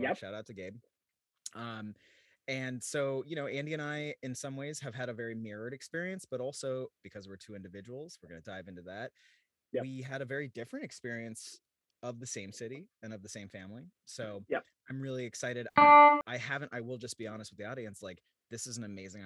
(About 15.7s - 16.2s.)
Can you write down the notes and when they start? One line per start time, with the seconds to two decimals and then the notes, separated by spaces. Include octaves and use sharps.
15.78 D4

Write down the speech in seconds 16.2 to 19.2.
I haven't, I will just be honest with the audience, like, this is an amazing